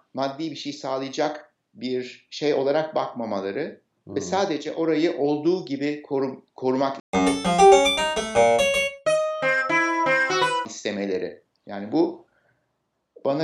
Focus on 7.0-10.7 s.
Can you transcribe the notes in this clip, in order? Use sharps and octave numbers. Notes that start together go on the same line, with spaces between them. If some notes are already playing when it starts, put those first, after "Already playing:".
F#2
A4
F3
G4
C#4
D6
D#4
A3
A#2
C#5
C#5
D#5
C4
E4
C4
F#4
B4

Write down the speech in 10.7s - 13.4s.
istemeleri. Yani bu bana